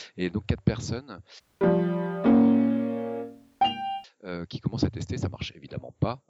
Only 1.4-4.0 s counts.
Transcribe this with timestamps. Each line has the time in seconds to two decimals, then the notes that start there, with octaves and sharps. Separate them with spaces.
1.61 F3 G3
2.24 A#2 A#3 C#4
3.61 G5 F7